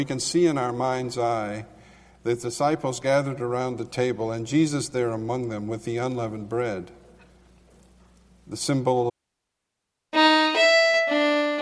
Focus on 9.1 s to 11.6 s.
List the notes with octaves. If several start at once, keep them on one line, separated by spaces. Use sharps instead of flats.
D#4
E5
D4